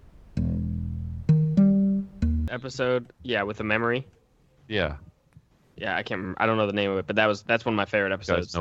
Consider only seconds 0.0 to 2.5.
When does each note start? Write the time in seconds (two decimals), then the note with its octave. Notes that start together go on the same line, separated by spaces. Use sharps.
0.37 E1
1.29 D#3
1.57 G3
2.22 D#2